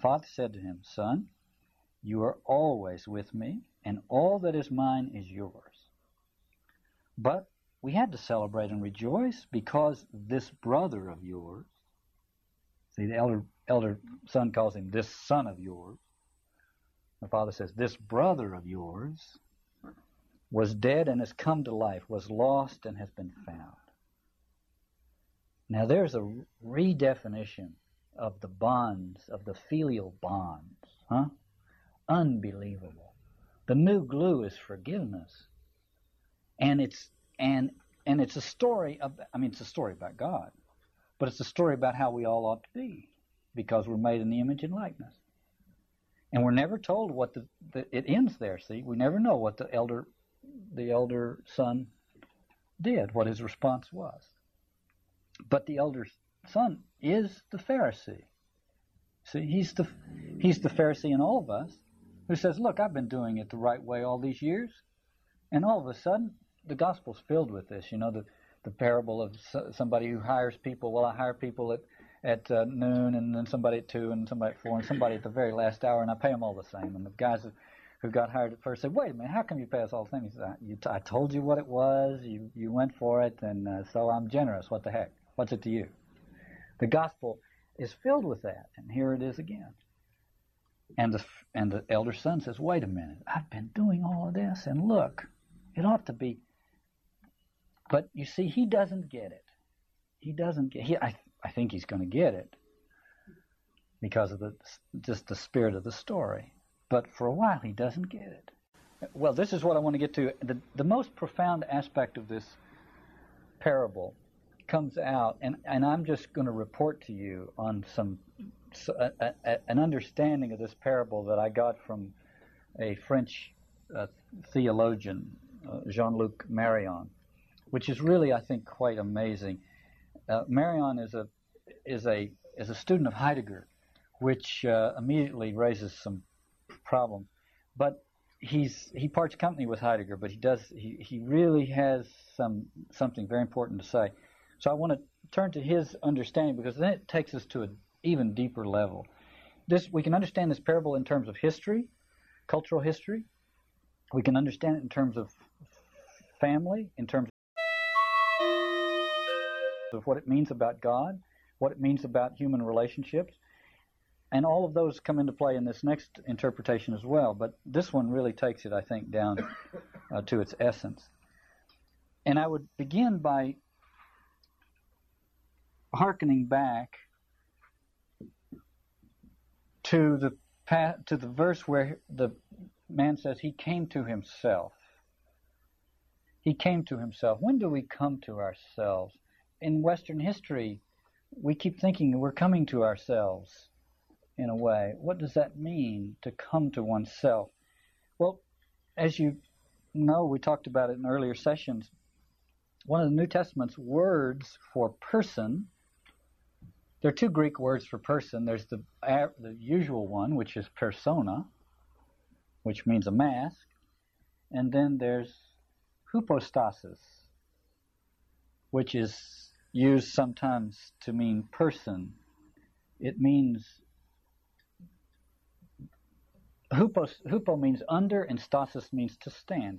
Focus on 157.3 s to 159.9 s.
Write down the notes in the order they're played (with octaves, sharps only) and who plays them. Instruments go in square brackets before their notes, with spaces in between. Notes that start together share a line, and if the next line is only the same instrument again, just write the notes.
[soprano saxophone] E5
[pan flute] C#6
[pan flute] F4 [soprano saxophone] D#5
[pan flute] C5